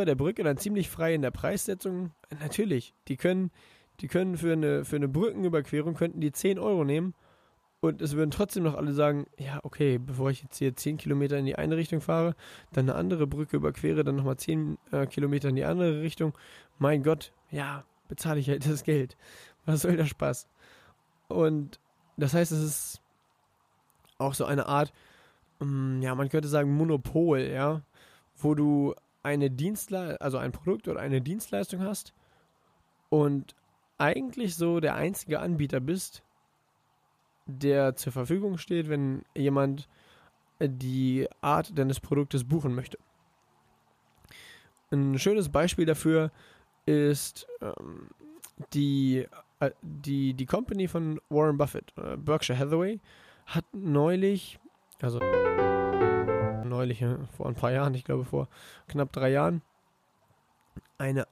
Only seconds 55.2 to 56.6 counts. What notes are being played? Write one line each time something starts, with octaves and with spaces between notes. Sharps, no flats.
F#2 C5
B4
A4
F#2 G4 B4
G4
A2 F#4 A4
A4 C5
A2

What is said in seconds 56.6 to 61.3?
neulich, äh, vor ein paar Jahren, ich glaube vor knapp drei Jahren, eine